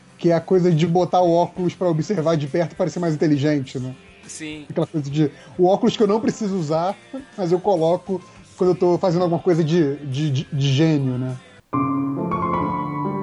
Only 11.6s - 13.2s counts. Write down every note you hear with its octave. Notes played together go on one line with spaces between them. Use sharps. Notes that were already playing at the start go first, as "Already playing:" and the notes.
C#3 C6 D6
F3 A3
C#6
C6
B5 C#6
D3
G3